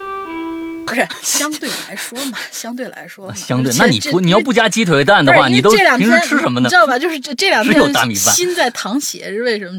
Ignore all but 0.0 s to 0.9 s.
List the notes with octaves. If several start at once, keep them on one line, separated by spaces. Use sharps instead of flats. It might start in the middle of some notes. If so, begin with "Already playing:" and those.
Already playing: G4
E4